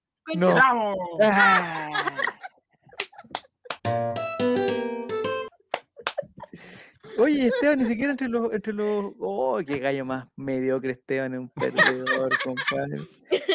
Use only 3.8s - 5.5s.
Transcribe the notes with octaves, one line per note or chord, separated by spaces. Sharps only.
A#2
E5
B3
G4
A#3
A4
C5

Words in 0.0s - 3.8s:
concha. no. ¡Bravo! Ah.